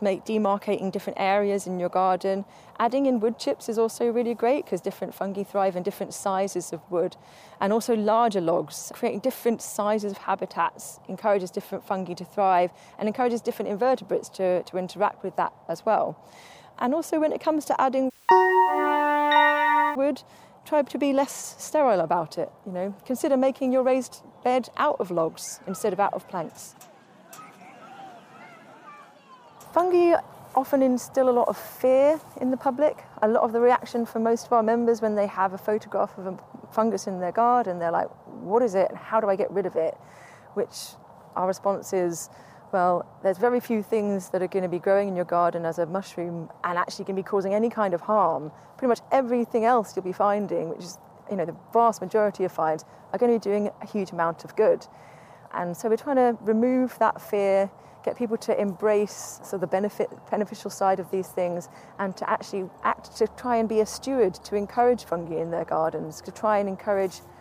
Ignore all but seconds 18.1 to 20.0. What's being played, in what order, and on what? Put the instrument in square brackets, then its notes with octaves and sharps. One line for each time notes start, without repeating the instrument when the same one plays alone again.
[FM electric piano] F#4 A#5
[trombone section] D4
[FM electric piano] A#5 A#6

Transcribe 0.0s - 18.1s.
make demarcating different areas in your garden. Adding in wood chips is also really great because different fungi thrive in different sizes of wood. And also larger logs, creating different sizes of habitats encourages different fungi to thrive and encourages different invertebrates to, to interact with that as well. And also when it comes to adding